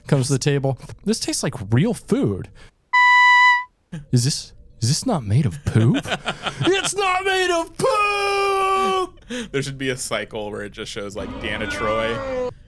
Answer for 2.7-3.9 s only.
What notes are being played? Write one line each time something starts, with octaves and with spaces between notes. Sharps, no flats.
B5